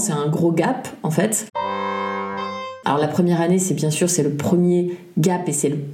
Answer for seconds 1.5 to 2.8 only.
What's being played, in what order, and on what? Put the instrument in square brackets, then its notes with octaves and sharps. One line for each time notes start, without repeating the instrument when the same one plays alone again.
[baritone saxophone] G2 [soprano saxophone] C5 [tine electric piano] D5 A#5 B5
[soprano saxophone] C5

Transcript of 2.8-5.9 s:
Alors la première année c'est bien sûr c'est le premier gap et c'est le,